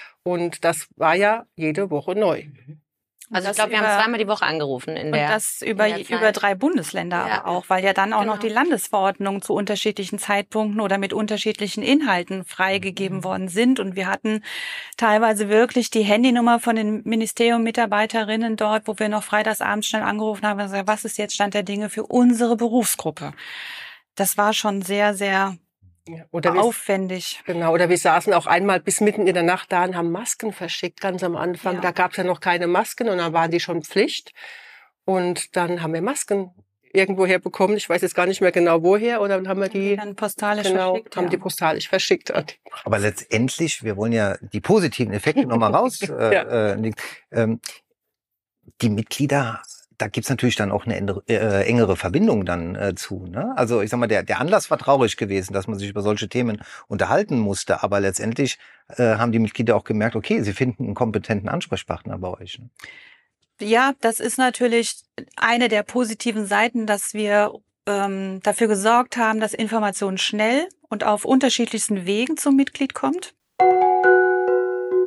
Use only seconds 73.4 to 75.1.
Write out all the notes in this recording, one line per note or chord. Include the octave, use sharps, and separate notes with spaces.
F#4 B4 F#5
F#5
G#5
F#4 B4 F#6
F#4 B4
F#4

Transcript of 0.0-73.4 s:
Und das war ja jede Woche neu. Also Das ich glaube, wir haben zweimal die Woche angerufen in Und der. das über, über drei Bundesländer Ja. aber auch, weil ja dann auch noch Genau. die Landesverordnungen zu unterschiedlichen Zeitpunkten oder mit unterschiedlichen Inhalten freigegeben worden sind. Und wir hatten teilweise wirklich die Handynummer von den Ministerium-Mitarbeiterinnen dort, wo wir noch freitagsabends schnell angerufen haben und gesagt, was ist jetzt Stand der Dinge für unsere Berufsgruppe? Das war schon sehr, sehr. Oder wir, aufwendig. genau, oder wir saßen auch einmal bis mitten in der Nacht da und haben Masken verschickt, ganz am Anfang. Ja. Da gab es ja noch keine Masken und dann waren die schon Pflicht. Und dann haben wir Masken irgendwo herbekommen. Ich weiß jetzt gar nicht mehr genau woher. Oder dann haben wir die, Dann postalisch genau, verschickt. haben ja. die postalisch verschickt. Aber letztendlich, wir wollen ja die positiven Effekte nochmal raus. Äh, Ja. äh, ähm, die Mitglieder, da gibt's natürlich dann auch eine engere, äh, engere Verbindung dann äh, zu. Ne? Also ich sag mal, der, der Anlass war traurig gewesen, dass man sich über solche Themen unterhalten musste, aber letztendlich äh, haben die Mitglieder auch gemerkt, okay, sie finden einen kompetenten Ansprechpartner bei euch. Ne? Ja, das ist natürlich eine der positiven Seiten, dass wir ähm, dafür gesorgt haben, dass Information schnell und auf unterschiedlichsten Wegen zum Mitglied kommt.